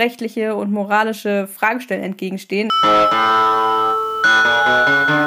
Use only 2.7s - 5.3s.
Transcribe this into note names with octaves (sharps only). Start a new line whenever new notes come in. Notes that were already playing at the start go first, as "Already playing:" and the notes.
Already playing: E6
G#2
A2
A2 F#6
A#2
B2
C#3
D3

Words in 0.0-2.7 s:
rechtliche und moralische Fragestellen entgegenstehen,